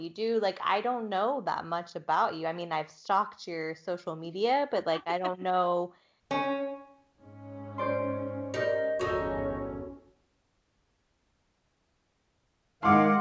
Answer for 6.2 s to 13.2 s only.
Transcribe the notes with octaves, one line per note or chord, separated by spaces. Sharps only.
C#4
G#2 C#4
C5 D5 C6
D#4 G4 A#4
G1 E2 C#4 D#4 F#4 A4 C#5
D#3 G#3 F5 F#5 C6 D6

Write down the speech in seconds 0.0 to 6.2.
you do. Like, I don't know that much about you. I mean, I've stalked your social media, but like, I don't know